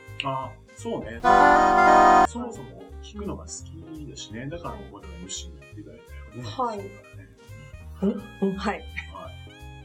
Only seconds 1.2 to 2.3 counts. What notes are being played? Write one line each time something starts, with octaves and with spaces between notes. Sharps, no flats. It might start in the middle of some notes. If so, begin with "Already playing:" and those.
G3 B3 F4 B4
D4 D5
D#4 D#5
F5
D#4 D#5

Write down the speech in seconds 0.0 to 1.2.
あそうね。